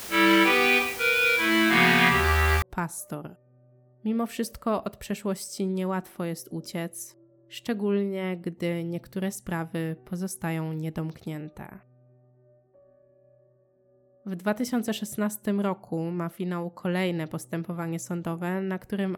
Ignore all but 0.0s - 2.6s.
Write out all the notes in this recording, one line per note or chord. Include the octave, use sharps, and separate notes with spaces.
G3 E4 A4
B3 G4 B4 G5
A#4 B4
A3 E4
C#3 F3 A#3 B3 F#4 F5
D#2 G4